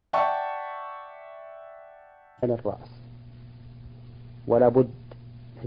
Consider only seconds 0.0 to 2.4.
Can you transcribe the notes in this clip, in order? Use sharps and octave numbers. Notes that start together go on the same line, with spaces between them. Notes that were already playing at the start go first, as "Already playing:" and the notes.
D5 E5 F#5 G5 A5 C#6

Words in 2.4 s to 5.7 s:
يلي الرأس. ولا بد في